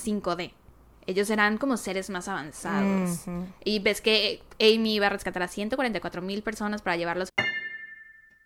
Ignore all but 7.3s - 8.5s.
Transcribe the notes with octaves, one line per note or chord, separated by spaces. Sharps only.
A6 C7 F7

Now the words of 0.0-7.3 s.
5D. Ellos eran como seres más avanzados. Y ves que Amy iba a rescatar a 144 mil personas para llevarlos